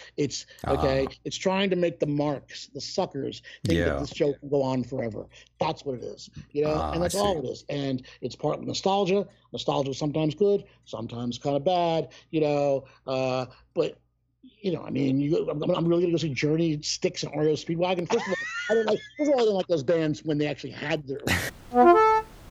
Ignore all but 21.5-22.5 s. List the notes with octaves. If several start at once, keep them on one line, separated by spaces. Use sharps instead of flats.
B3
F4
A4